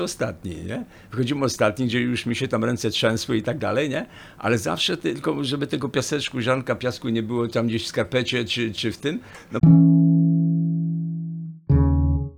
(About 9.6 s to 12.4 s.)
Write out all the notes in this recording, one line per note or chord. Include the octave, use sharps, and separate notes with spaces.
E3 C#4
D#2 C#3